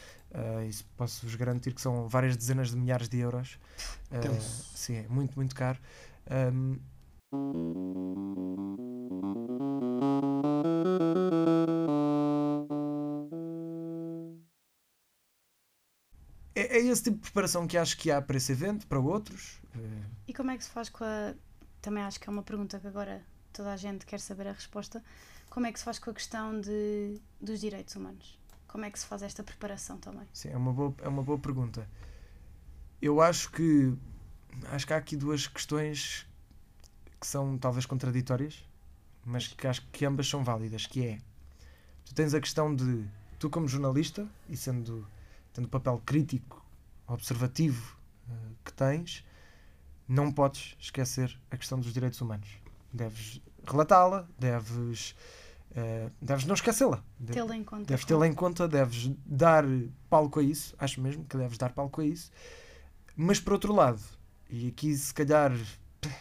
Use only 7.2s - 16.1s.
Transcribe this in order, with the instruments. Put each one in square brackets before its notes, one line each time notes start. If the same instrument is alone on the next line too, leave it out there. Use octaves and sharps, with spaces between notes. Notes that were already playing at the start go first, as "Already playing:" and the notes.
[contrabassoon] C#3
E2
F#2
F#2
G2
F#2
G2
B2
F#2
G2
A#2
B2
C#3
B2
C#3
C#3
D3
E3
F#3
E3
F#3
E3
E3
E3
D3
D3
E3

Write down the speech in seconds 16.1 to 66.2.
é, é, esse tipo de preparação que acho que há para esse evento, para outros. Uh, e como é que se faz com a. Também acho que é uma pergunta que agora toda a gente quer saber a resposta. Como é que se faz com a questão de, dos direitos humanos? Como é que se faz esta preparação também? Sim, é uma boa, é uma boa pergunta. Eu acho que acho que há aqui duas questões que são talvez contraditórias, mas que acho que ambas são válidas, que é tu tens a questão de tu como jornalista e sendo tendo o papel crítico, observativo uh, que tens, não podes esquecer a questão dos direitos humanos. Deves relatá-la, deves Uh, deves não esquecê-la. Tê-la em conta. Deves tê-la em conta, deves dar palco a isso, acho mesmo que deves dar palco a isso. Mas por outro lado, e aqui se calhar